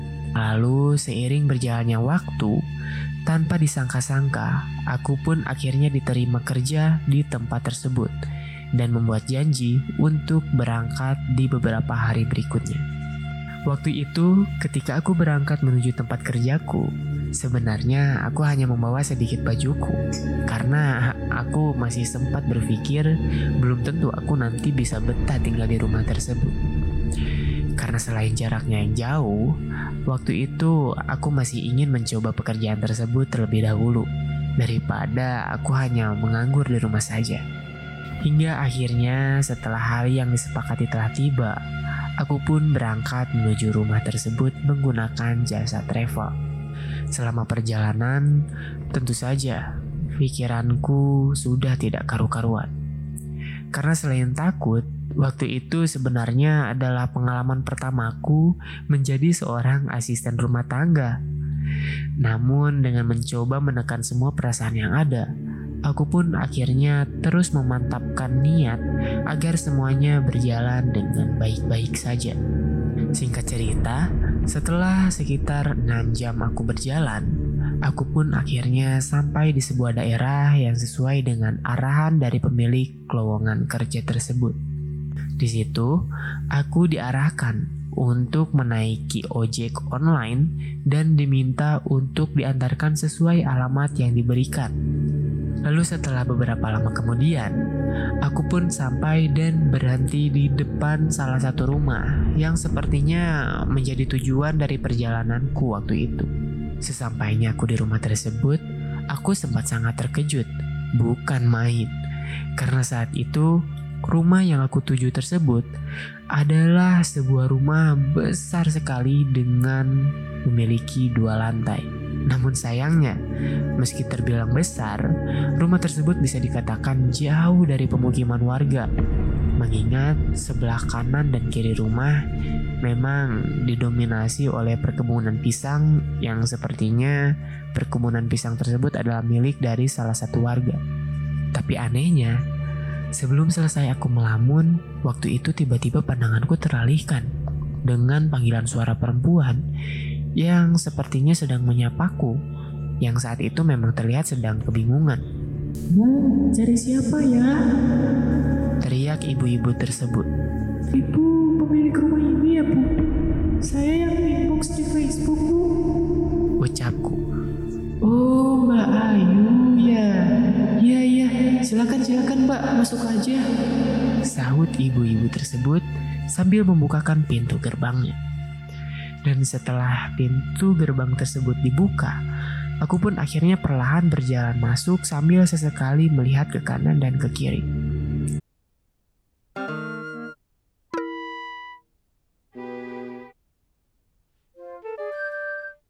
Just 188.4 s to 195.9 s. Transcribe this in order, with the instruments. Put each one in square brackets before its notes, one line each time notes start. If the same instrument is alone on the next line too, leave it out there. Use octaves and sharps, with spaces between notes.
[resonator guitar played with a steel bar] G3 [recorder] C4 [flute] F6
[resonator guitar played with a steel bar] D#3 [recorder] A3
[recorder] A#3
[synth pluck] E4 A#4 [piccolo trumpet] B5
[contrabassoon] B2 [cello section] G4 G#4 B4
[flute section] F4 C5
[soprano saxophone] A4 [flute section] A#4
[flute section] G#4 [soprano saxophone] D5
[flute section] G6
G6